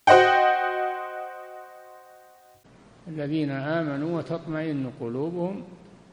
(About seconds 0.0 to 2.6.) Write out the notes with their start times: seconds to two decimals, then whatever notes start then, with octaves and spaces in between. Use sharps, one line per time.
0.07 F#4 C5 D#5 F#5 G5